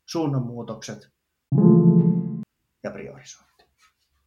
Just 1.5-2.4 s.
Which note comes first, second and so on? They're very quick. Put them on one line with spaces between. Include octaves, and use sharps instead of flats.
C#3 E3 G#3 F3 A3